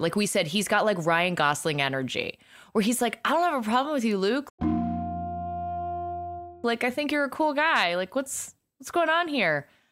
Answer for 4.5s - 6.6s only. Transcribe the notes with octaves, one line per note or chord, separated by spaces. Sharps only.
F2 A#3 D#4 F4